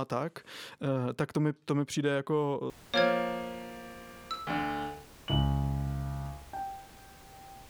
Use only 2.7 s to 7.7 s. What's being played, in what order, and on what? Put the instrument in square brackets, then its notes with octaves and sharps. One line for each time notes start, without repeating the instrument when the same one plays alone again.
[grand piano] F3 A#3 [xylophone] C#5 F6 G#6
[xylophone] E6
[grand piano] D2 D3
C#2 F#7
G5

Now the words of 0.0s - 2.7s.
tak tak, eh, tak to mi, to mi přijde jako,